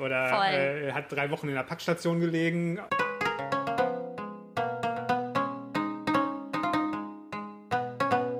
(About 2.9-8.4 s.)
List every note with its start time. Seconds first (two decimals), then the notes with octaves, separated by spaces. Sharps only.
2.91 C#5
2.99 G#3 B4
3.21 G#4 A#4
3.39 C#3
3.52 C#4
3.67 A#3
3.78 F3 B3
4.18 G#3
4.57 B2 A#3
4.83 A#3
4.96 B2
5.09 B3
5.35 G#3 C#4
5.75 G#3 D#4
6.07 D#4
6.14 G#3 C#4
6.53 G#3 D#4
6.63 F4
6.73 D#4
6.93 G#3
7.32 G#3
7.71 B2 B3
8.00 C#4
8.11 B2 B3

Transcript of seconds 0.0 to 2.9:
Oder äh, er hat drei Wochen in der Packstation gelegen,